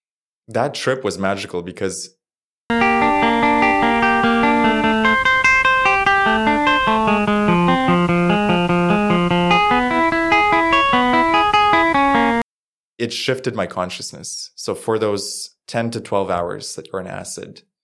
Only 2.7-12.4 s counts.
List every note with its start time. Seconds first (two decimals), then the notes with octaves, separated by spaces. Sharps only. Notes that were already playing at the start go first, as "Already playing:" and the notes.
Already playing: A#3
2.81 G4
3.02 D4
3.23 A#3
3.43 D4
3.62 G4
3.83 A#3
4.02 G4
4.24 A#3
4.43 D4
4.64 A3
4.84 A3
5.05 C5
5.25 C5
5.44 C5
5.65 C5
5.85 G4
6.06 G4
6.26 A3
6.47 D4
6.67 C5
6.87 A3
7.07 G#3
7.28 G#3
7.48 F3
7.68 C4
7.88 F3
8.09 F3
8.30 G#3
8.49 F3
8.69 F3
8.90 G#3
9.10 F3
9.31 F3
9.51 G#4
9.71 B3
9.91 E4
10.12 E4
10.32 G#4
10.52 E4
10.73 C#5
10.93 B3
11.13 E4
11.34 G#4
11.54 G#4
11.73 E4
11.94 C#4
12.15 A#3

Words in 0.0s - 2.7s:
that trip was magical because